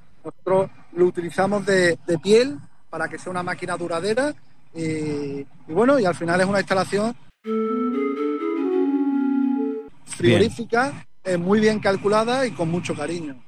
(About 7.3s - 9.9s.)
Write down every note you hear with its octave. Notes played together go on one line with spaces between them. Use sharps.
A3 A4
B3
C#4 G#4
D4 A4
E4 G#4
C#4
F#4
C#4
D4
B3
B3
A4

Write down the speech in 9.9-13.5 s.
frigorífica eh, muy bien calculada y con mucho cariño.